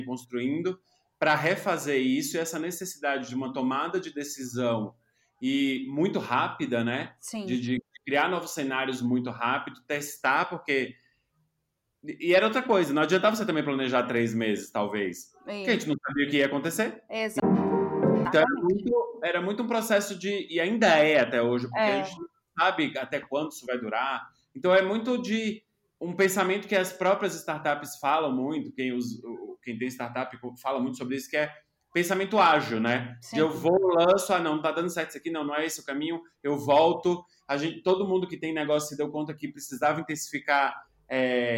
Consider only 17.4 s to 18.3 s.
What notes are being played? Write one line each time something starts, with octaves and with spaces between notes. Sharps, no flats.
F#2 D#3 G3 A#3
A#4
D3 F#3 A3 C5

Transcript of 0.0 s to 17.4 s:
construindo para refazer isso e essa necessidade de uma tomada de decisão e muito rápida, né? Sim. De, de criar novos cenários muito rápido, testar, porque. E era outra coisa, não adiantava você também planejar três meses, talvez. Porque a gente não sabia o que ia acontecer. Exatamente.